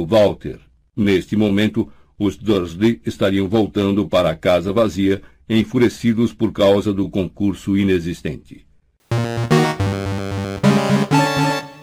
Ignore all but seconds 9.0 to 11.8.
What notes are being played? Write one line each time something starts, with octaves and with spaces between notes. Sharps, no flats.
A#2
D#3 A#3 F#4
G2
C#3 G3 G#3
D3 C#4 A5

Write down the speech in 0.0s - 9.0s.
Walter. Neste momento, os Dursley estariam voltando para a casa vazia, enfurecidos por causa do concurso inexistente.